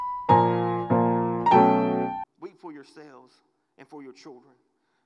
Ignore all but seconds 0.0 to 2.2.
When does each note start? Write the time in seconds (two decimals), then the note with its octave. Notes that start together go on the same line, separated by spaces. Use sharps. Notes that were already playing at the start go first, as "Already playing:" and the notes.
Already playing: B5
0.29 A#2 F3 A#3 G#5 A#5
0.90 A#2 F3 A#3
1.46 A#5
1.51 B2 F#3 A3 C#4 G5 A5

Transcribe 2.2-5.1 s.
Weep for yourselves and for your children.